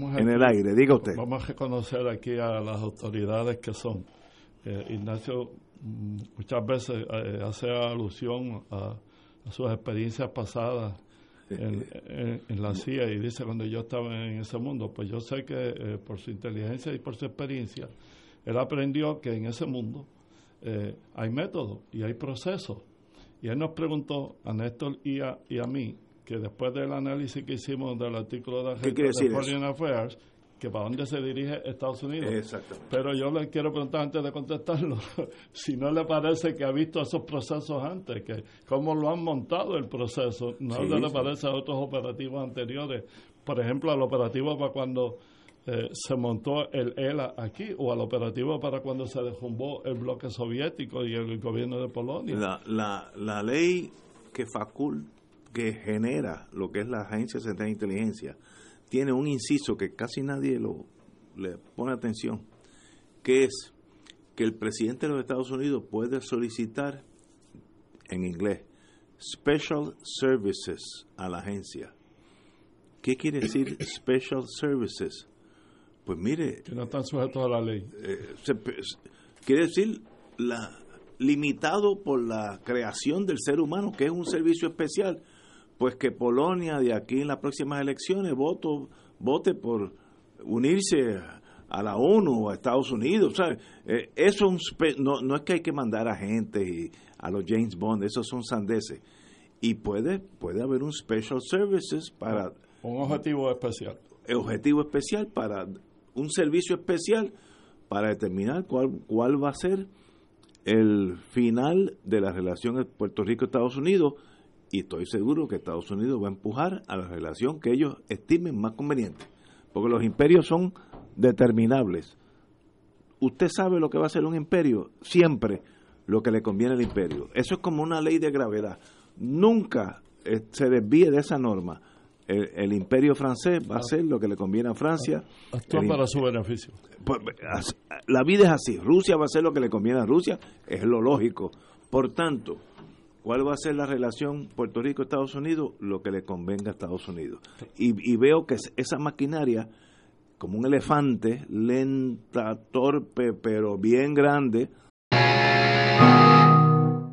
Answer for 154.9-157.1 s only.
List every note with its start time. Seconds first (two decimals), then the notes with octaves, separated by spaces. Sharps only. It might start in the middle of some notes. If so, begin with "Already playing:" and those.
155.12 B2 G#3 F4
155.99 B2 D#3 B3 D#6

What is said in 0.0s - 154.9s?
en el aire. Diga usted. Vamos a reconocer aquí a las autoridades que son. Eh, Ignacio mm, muchas veces eh, hace alusión a, sus experiencias pasadas en, la CIA y dice cuando yo estaba en ese mundo, pues yo sé que por su inteligencia y por su experiencia, él aprendió que en ese mundo hay métodos y hay procesos y él nos preguntó a Néstor y a, y a mí, que después del análisis que hicimos del artículo de, de Foreign Affairs, que para dónde se dirige Estados Unidos. Pero yo le quiero preguntar antes de contestarlo, si no le parece que ha visto esos procesos antes, que cómo lo han montado el proceso, no le parece a otros operativos anteriores, por ejemplo al operativo para cuando eh, se montó el ELA aquí o al operativo para cuando se derrumbó el bloque soviético y el gobierno de Polonia. La, la, la ley que facul que genera lo que es la Agencia Central de Inteligencia tiene un inciso que casi nadie lo le pone atención, que es que el presidente de los Estados Unidos puede solicitar en inglés special services a la agencia. ¿Qué quiere decir special services? Pues mire. Que no están sujetos a la ley. Eh, quiere decir, la, limitado por la creación del ser humano, que es un servicio especial. Pues que Polonia, de aquí en las próximas elecciones, voto, vote por unirse a la ONU o a Estados Unidos. Eh, eso no, no es que hay que mandar a gente y a los James Bond, esos son sandeces. Y puede, puede haber un special services para... Un objetivo especial. Objetivo especial para un servicio especial para determinar cuál, cuál va a ser el final de la relación de Puerto Rico-Estados Unidos y estoy seguro que Estados Unidos va a empujar a la relación que ellos estimen más conveniente, porque los imperios son determinables. Usted sabe lo que va a ser un imperio, siempre lo que le conviene al imperio. Eso es como una ley de gravedad. Nunca eh, se desvíe de esa norma el, imperio francés va a hacer lo que le conviene a Francia. Actúa para su beneficio. Pues, la vida es así. Rusia va a hacer lo que le conviene a Rusia, es lo lógico. Por tanto, ¿cuál va a ser la relación Puerto Rico-Estados Unidos? Lo que le convenga a Estados Unidos. Y, veo que esa maquinaria, como un elefante, lenta, torpe, pero bien grande,